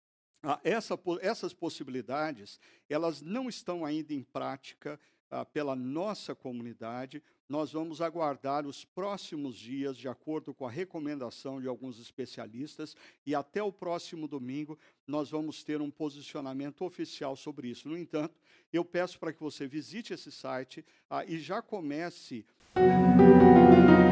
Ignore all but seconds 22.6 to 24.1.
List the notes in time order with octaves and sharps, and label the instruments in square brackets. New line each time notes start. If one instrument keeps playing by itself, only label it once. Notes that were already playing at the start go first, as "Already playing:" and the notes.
[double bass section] F2 C#3 F#3 B3 [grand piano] F#4
[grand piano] G4
F#4
F4
F4
D#4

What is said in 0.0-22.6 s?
ah, essa, essas possibilidades, elas não estão ainda em prática ah, pela nossa comunidade. Nós vamos aguardar os próximos dias, de acordo com a recomendação de alguns especialistas, e até o próximo domingo nós vamos ter um posicionamento oficial sobre isso. No entanto, eu peço para que você visite esse site ah, e já comece